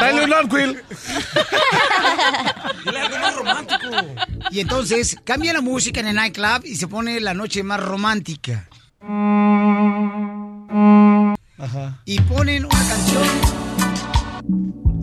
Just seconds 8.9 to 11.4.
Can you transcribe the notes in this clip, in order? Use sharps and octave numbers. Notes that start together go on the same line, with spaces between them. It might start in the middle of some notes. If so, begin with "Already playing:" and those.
G#3
G#3